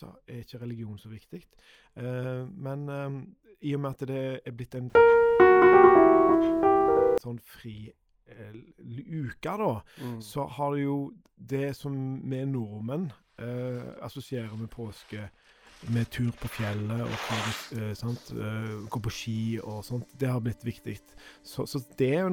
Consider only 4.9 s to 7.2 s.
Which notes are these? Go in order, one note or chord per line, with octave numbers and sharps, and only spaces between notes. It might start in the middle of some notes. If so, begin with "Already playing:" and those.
A#4
F#4
F#4
G4
F#4
E4
E4
G4
A#4
B4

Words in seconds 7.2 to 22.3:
sånn fri uh, uke, da, så har det jo det som vi nordmenn assosierer med påske, med tur på fjellet og? Eh, gå på ski og sånt, det har blitt viktig. Så, så det er jo